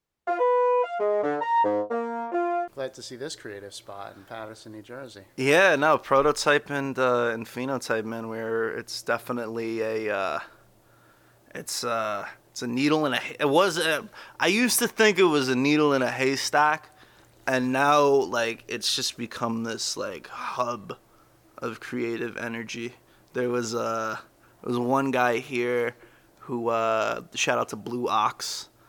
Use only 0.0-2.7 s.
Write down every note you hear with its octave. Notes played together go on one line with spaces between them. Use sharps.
F4
B4
F5
G#3
D3
A#5
G#2
A#3
F4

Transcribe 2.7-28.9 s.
Glad to see this creative spot in Paterson, New Jersey. Yeah, no, prototype and uh, and phenotype, man. Where it's definitely a, uh, it's uh, it's a needle in a. It was a. I used to think it was a needle in a haystack, and now like it's just become this like hub of creative energy. There was uh, there was one guy here who uh, shout out to Blue Ox.